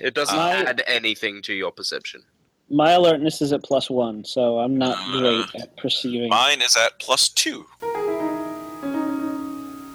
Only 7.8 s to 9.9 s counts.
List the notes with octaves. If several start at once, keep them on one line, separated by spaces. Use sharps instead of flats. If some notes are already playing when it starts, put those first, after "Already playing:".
A#4
G#4
E4
D#4
C#4
D#4
C#4
D#4